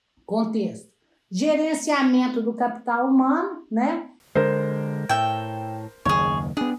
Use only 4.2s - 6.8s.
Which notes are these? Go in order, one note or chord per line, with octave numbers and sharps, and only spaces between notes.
D3 G#3 A#4 C5
A2 E5 G5
F#1 D#2 G#4 C#5
B3 D4 G#4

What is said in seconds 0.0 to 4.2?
contexto. Gerenciamento do capital humano, né?